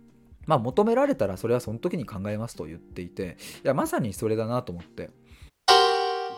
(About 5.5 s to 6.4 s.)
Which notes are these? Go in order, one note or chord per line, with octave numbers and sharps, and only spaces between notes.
F#4 G4 A#4 C5 F#5 G5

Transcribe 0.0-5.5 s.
まあ求められたらそれはその時に考えますと言っていていやまさにそれだなと思って。